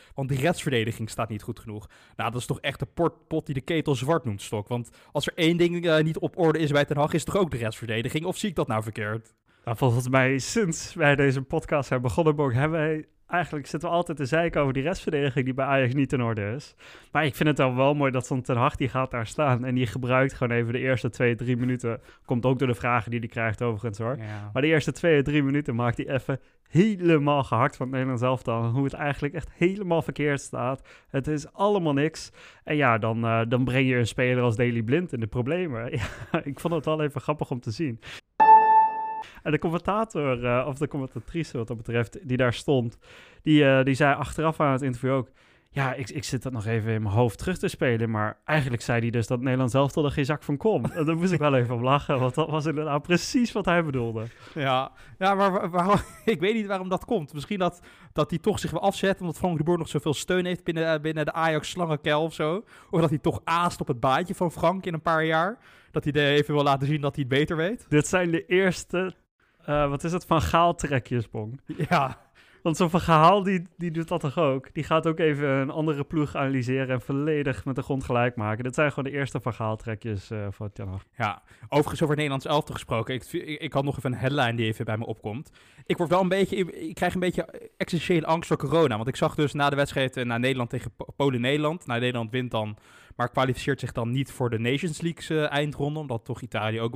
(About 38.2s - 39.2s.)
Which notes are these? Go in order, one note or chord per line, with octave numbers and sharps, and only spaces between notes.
A5